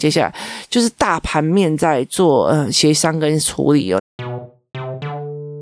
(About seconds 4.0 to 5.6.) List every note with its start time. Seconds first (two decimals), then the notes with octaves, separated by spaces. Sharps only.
4.19 B2
4.75 C3
5.02 D3